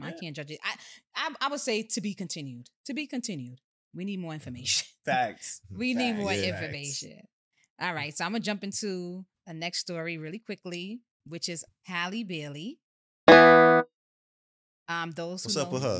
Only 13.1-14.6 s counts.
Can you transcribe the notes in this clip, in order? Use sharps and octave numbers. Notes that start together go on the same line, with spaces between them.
E3 B3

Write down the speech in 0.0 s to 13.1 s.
I can't judge it. I, I I would say to be continued. To be continued. We need more information. facts. We need more Facts. information. All right. So I'm gonna jump into the next story really quickly, which is Halle Bailey.